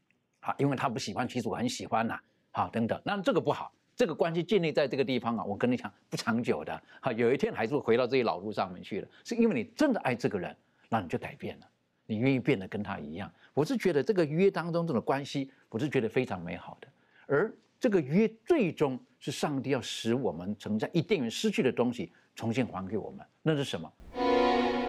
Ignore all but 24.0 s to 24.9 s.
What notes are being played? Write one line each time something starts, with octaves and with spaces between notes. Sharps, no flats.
B3 C#4 F4 F#4 A#4